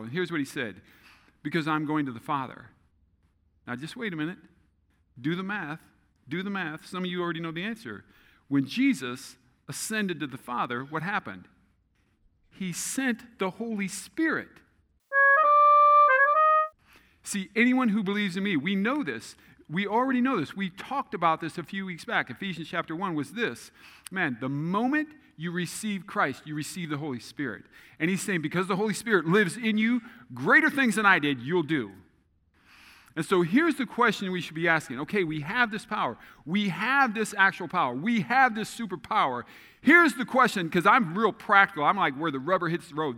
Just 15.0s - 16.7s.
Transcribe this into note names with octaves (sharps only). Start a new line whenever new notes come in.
C#5
D#5
D5
C5
C#5
D5
D#5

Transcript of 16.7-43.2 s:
See, anyone who believes in me, we know this. We already know this. We talked about this a few weeks back. Ephesians chapter 1 was this man, the moment you receive Christ, you receive the Holy Spirit. And he's saying, because the Holy Spirit lives in you, greater things than I did, you'll do. And so here's the question we should be asking. Okay, we have this power. We have this actual power. We have this superpower. Here's the question, because I'm real practical. I'm like where the rubber hits the road.